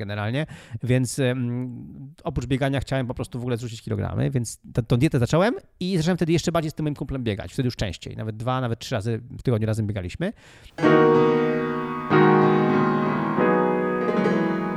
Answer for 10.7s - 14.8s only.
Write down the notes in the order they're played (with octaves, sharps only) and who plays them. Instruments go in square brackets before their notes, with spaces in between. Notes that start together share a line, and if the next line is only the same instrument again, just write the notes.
[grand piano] E3
[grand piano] B2 D#3 [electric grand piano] A#3 D#4 F#4 A#4
[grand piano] B2
[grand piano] A#2 [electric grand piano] D#3 G#3 D#4 F#4 A#4
[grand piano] B2
B2
A#2 C#3
C#3 E3
[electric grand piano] F#3 B3 D#4 G#4
[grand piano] A#3
G#3
F#3
E3 G#3